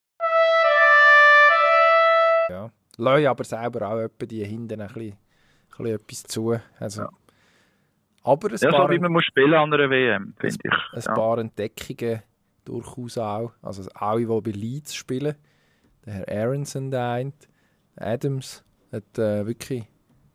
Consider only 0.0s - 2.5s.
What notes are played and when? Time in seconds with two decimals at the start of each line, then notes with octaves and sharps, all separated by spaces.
0.22 E5
0.65 D5
1.51 E5